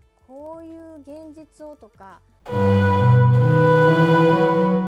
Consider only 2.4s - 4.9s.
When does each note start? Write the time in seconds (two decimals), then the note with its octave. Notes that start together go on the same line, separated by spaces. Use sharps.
2.50 G2 B4
2.96 B2
3.40 D#3 B4
3.85 E3
4.30 F#3